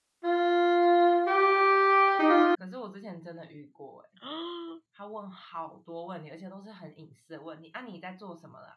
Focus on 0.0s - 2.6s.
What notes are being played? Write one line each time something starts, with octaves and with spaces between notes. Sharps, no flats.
F4
G4
D#4
F4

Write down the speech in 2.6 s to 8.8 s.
可是我之前真的遇过哎、他问好多问题，而且都是很隐私的问题。啊，你在做什么了？